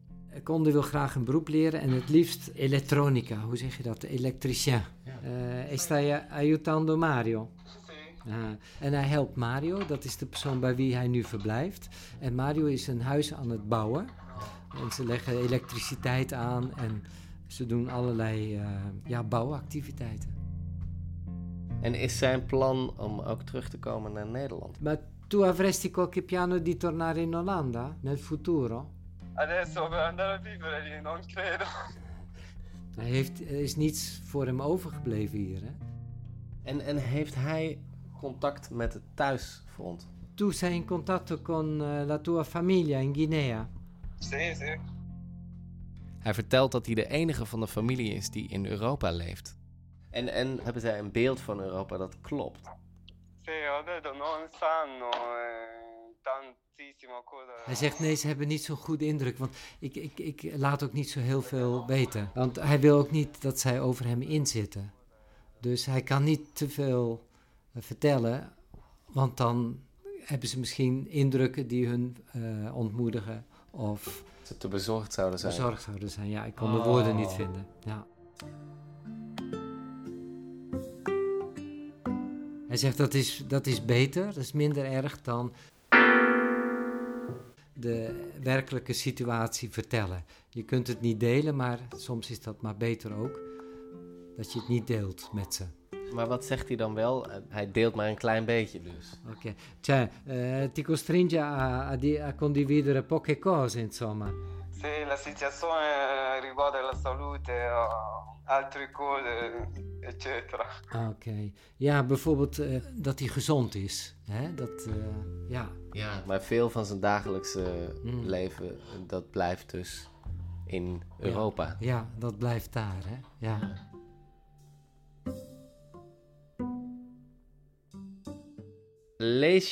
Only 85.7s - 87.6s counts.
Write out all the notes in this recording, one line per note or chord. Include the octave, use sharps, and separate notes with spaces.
A#3 B3 C#4 F4 G4 A4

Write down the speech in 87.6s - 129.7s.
de werkelijke situatie vertellen. Je kunt het niet delen, maar soms is dat maar beter ook. Dat je het niet deelt met ze. Maar wat zegt hij dan wel? Hij deelt maar een klein beetje dus. Ok, cioè eh, ti costringe a, a a condividere poche cose, insomma. Se la situazione riguarda la salute o altre cose, eccetera. Ah, Oké, ja, bijvoorbeeld eh, dat hij gezond is. Hè? Dat, eh, ja. Ja, maar veel van zijn dagelijkse Mm. leven, dat blijft dus in Europa. Ja, dat blijft daar, hè? Ja. Lees